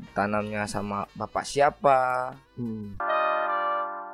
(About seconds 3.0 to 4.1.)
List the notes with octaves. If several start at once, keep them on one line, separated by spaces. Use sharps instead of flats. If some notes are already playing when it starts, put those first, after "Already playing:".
Already playing: G3 D4 F4
D#5
D5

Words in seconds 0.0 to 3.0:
tanamnya sama bapak siapa Hmm.